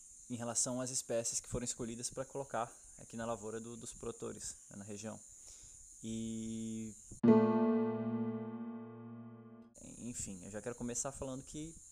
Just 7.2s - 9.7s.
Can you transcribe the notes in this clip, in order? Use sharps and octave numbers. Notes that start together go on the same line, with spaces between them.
A#2 A3